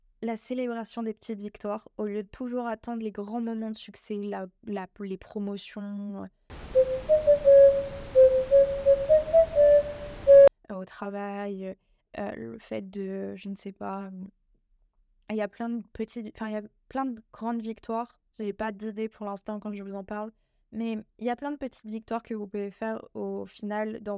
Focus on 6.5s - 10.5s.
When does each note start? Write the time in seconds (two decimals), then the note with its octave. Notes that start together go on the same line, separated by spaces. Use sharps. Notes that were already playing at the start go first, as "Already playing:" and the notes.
6.75 C5
7.09 D#5
7.27 D5
7.45 C#5
8.15 C5
8.51 C#5
8.86 C#5
9.09 D#5
9.33 E5
9.56 D5
10.27 C#5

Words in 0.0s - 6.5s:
la célébration des petites victoires au lieu de toujours attendre les grands moments de succès, les promotions